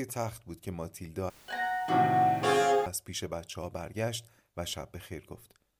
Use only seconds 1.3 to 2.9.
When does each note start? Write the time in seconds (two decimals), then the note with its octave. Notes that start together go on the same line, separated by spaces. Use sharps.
1.48 F#5 G#5 A#5
1.88 A2 C3 D#3 D4 F#4
2.43 C4 F4 G#4 C#5 G#5